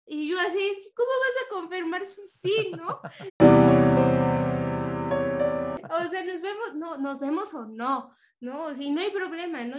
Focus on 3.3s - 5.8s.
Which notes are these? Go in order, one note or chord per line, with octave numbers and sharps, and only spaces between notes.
E2 C3 E3 G3 B3 D5
C#5
C5
C#5
D5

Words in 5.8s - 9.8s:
O sea, nos vemos, no, nos vemos o no, ¿no? Si no hay problema, ¿no?